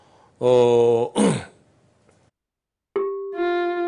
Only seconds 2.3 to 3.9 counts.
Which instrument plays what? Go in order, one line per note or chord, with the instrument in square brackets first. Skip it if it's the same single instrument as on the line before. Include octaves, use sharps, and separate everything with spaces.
[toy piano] G4
[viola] F4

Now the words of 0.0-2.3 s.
어